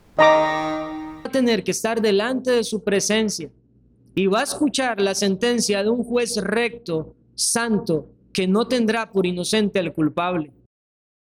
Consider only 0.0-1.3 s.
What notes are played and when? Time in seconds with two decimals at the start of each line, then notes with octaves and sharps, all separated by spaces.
0.19 D#3 D#5 A#5 D6